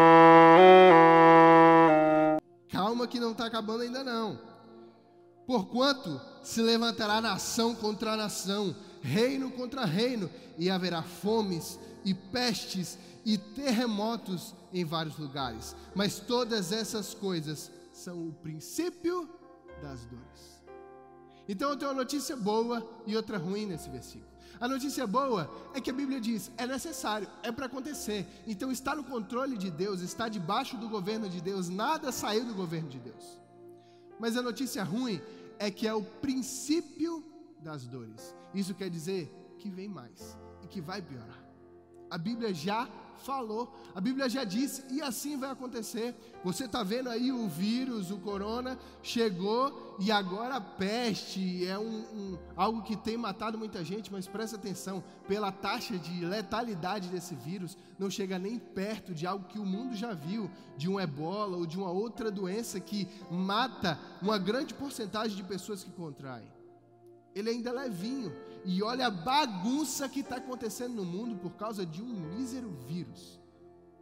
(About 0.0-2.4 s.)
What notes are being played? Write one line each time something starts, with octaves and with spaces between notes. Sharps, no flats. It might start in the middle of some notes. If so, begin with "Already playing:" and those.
Already playing: E3
F#3
E3
D#3